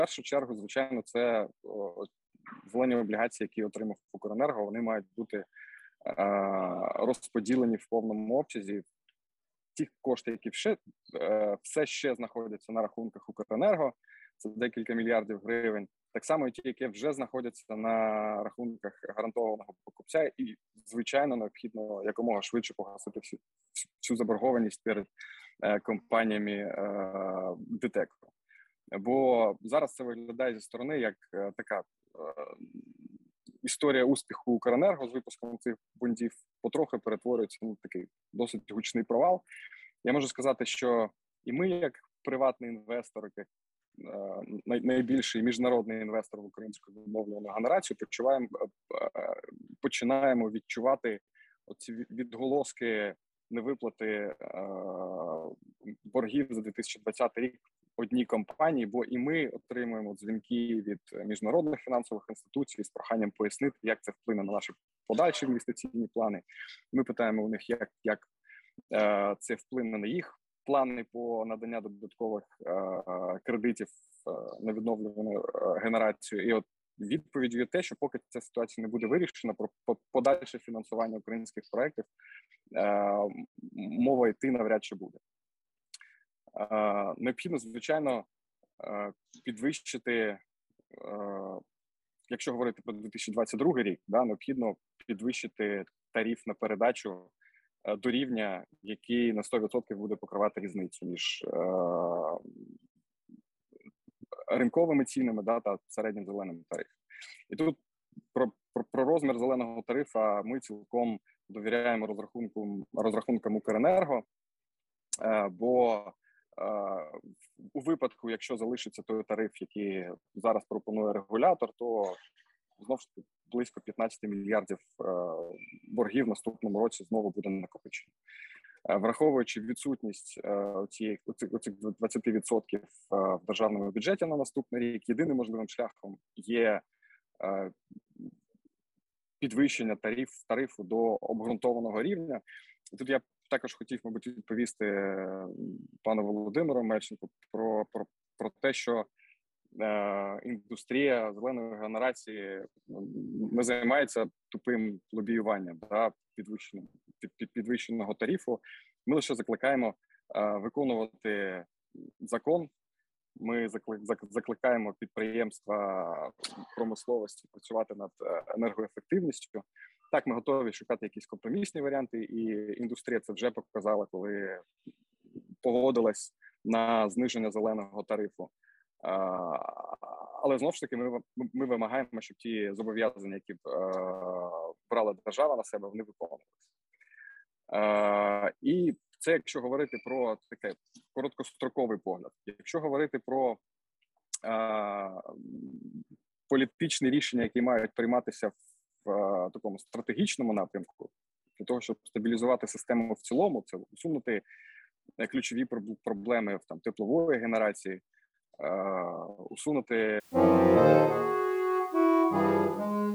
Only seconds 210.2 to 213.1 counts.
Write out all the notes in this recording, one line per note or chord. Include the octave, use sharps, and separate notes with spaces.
F#2 E3 F3 C4 C#4
D#2 A#2 A#3 A4 C5 D#5
F#4 G#4
E4 F#4
G2 E3 F3 G3 G#4
G#3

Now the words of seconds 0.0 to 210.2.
першу чергу, звичайно, це зелені облігації, які отримав Укренерго, вони мають бути е, розподілені в повному обсязі. Ті кошти, які все, все ще знаходяться на рахунках Укренерго, це декілька мільярдів гривень так само і ті, які вже знаходяться на рахунках гарантованого покупця, і звичайно необхідно якомога швидше погасити всю всю заборгованість перед е, компаніями е, Бо зараз це виглядає зі сторони як е, така е, історія успіху Укренерго з випуском цих бондів потрохи перетворюється на такий досить гучний провал. Я можу сказати, що і ми, як приватний інвестор, як найбільший міжнародний інвестор в українську відновлену генерацію, почуваємо е, починаємо відчувати оці відголоски невиплати е, боргів за 2020 рік одній компанії, бо і ми отримуємо дзвінки від міжнародних фінансових інституцій з проханням пояснити, як це вплине на наші подальші інвестиційні плани. Ми питаємо у них, як як е, це вплине на їх плани по надання додаткових е, кредитів е, на відновлювану е, генерацію. І от відповідь є те, що поки ця ситуація не буде вирішена, про подальше фінансування українських проєктів мова йти навряд чи буде. Необхідно, звичайно, підвищити, якщо говорити про 2022 рік, да, необхідно підвищити тариф на передачу до рівня, який на 100% буде покривати різницю між ринковими цінами да, та середнім зеленим тарифом. І тут про, про про, розмір зеленого тарифа ми цілком довіряємо розрахункам розрахункам Укренерго, бо у випадку, якщо залишиться той тариф, який зараз пропонує регулятор, то знову ж таки близько 15 мільярдів е, боргів наступному році знову буде накопичено. Е, враховуючи відсутність е, цієї оцих 20% в державному бюджеті на наступний рік, єдиним можливим шляхом є підвищення тариф тарифу до обґрунтованого рівня. Тут я також хотів, мабуть, відповісти пану Володимиру Мельченку про про, про те, що індустрія зеленої генерації ну, не займається тупим лобіюванням да, підвищеного під, підвищеного тарифу. Ми лише закликаємо е, виконувати закон. Ми закликаємо підприємства промисловості працювати над е, енергоефективністю. Так, ми готові шукати якісь компромісні варіанти, і індустрія це вже показала, коли погодилась на зниження зеленого тарифу. Але знову ж таки, ми ми вимагаємо, щоб ті зобов'язання, які б е, брала держава на себе, вони виконувалися. І це якщо говорити про таке короткостроковий погляд. Якщо говорити про політичні рішення, які мають прийматися в е, такому стратегічному напрямку для того, щоб стабілізувати систему в цілому, це усунути е, ключові проблеми в там теплової генерації, е, усунути